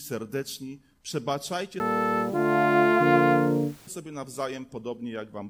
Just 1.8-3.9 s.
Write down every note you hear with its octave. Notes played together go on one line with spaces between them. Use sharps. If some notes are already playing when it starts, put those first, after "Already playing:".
Already playing: A#2 G3 A#3 A4
D3 A3 F4
D3 F3 A#3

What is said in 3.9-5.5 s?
sobie nawzajem, podobnie jak wam